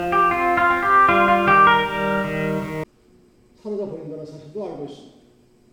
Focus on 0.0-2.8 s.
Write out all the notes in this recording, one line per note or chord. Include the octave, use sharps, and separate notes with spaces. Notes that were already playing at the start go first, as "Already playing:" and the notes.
Already playing: F3
G4
C4 F4
F4
C4
G4
G3 F4
F4
D#3 G4
A#4
G3
D#3
D#3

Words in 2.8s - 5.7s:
사라져 버린다는 사실도 알고 있습니다.